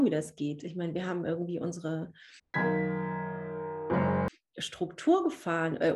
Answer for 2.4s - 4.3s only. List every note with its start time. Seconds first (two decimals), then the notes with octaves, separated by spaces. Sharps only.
2.54 F#2 D#3 A#3 G#6 B6
3.90 F#1 F#2 C#3 G#3